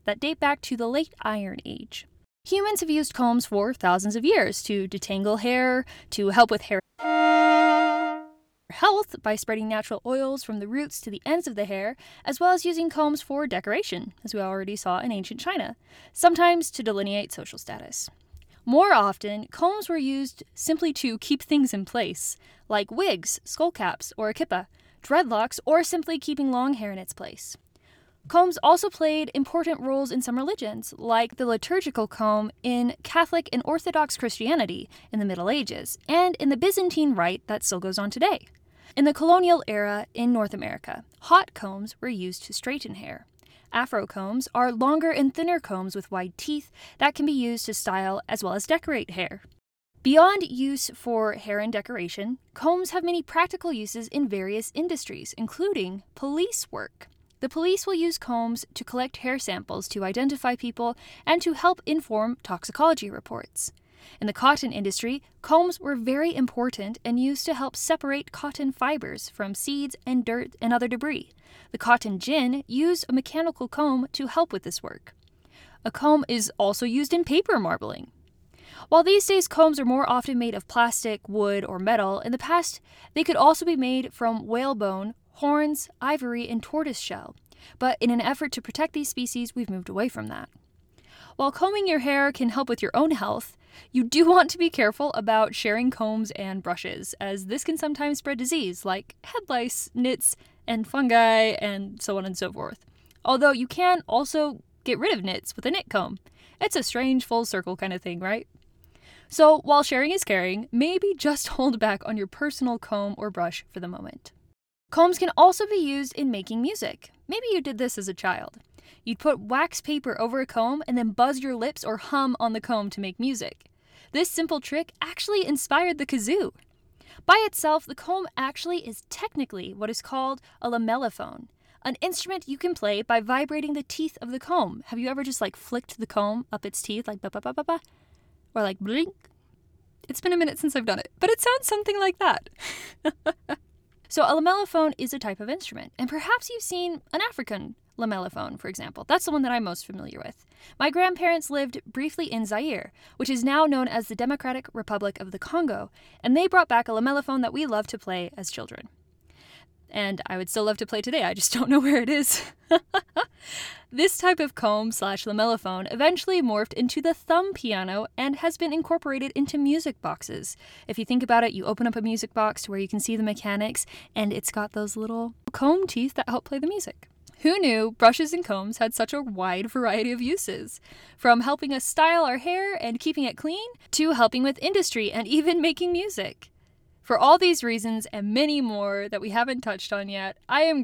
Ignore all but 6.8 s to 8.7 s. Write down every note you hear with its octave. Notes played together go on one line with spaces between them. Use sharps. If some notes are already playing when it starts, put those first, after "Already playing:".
D#4 F5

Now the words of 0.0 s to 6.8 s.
that date back to the late Iron Age. Humans have used combs for thousands of years to detangle hair, to help with hair